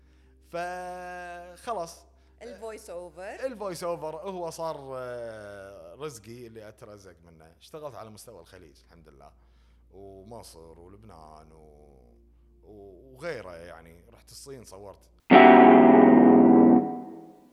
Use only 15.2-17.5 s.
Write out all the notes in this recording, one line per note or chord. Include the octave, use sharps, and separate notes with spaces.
E2 G#2 C#4 F#4 G4 E5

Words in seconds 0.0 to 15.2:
فخلاص ال voice over ال voice over هو صار آه، رزقي اللي أترزق منه. اشتغلت على مستوى الخليج الحمد لله. ومصر ولبنان و... وغيره يعني. رحت الصين صورت.